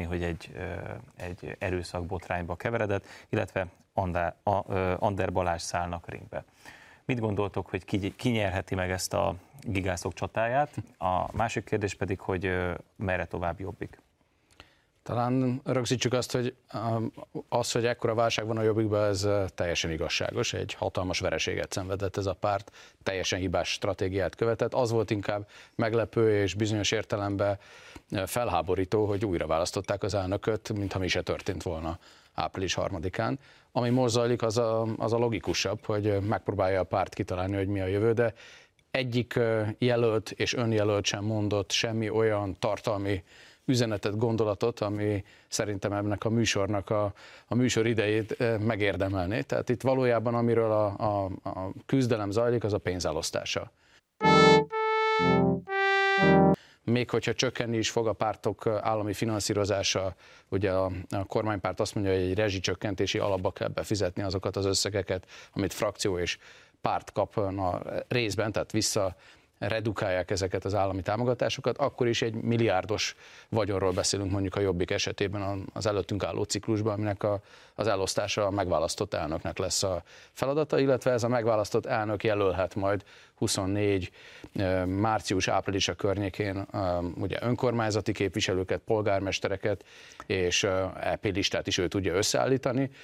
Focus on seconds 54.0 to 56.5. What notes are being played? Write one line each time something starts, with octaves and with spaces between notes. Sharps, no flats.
F2 D#3 G3 A4
A4
F2 C3 G3
G4
F2 D#3 G3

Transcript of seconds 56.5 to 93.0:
még hogyha csökkenni is fog a pártok állami finanszírozása, ugye a, a kormánypárt azt mondja, hogy egy rezsicsökkentési alapba kell befizetni azokat az összegeket, amit frakció és párt kapna részben, tehát vissza redukálják ezeket az állami támogatásokat, akkor is egy milliárdos vagyonról beszélünk mondjuk a Jobbik esetében az előttünk álló ciklusban, aminek a, az elosztása a megválasztott elnöknek lesz a feladata, illetve ez a megválasztott elnök jelölhet majd 24 március-április a környékén ugye önkormányzati képviselőket, polgármestereket és EP listát is ő tudja összeállítani,